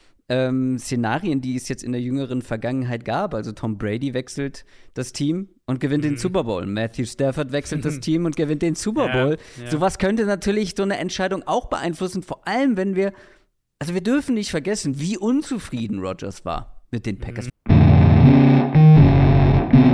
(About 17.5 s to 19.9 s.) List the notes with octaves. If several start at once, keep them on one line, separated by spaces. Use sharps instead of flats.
B1 F2 A2 D3
C#3 B3 C#4
D#3
E1 F#2 C#3
A#1 C#3 B3 C4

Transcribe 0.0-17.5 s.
ähm, Szenarien, die es jetzt in der jüngeren Vergangenheit gab. Also Tom Brady wechselt das Team und gewinnt mhm. den Super Bowl. Matthew Stafford wechselt das Team und gewinnt den Super Bowl. Ja, ja. Sowas könnte natürlich so eine Entscheidung auch beeinflussen, vor allem wenn wir, also wir dürfen nicht vergessen, wie unzufrieden Rogers war mit den Packers, mhm.